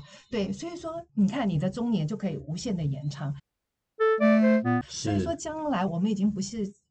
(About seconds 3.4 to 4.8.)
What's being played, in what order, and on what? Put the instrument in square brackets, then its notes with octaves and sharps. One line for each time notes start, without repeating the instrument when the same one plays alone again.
[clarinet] A4
[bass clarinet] A3 [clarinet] D5
[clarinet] C5
[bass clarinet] A#2 [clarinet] B3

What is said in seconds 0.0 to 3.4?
嗯、对，所以说你看，你的中年就可以无限的延长。